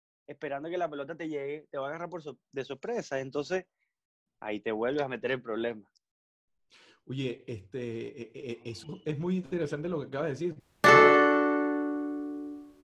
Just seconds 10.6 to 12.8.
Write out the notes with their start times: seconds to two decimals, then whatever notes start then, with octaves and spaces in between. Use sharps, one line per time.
10.84 D4 F#4 A4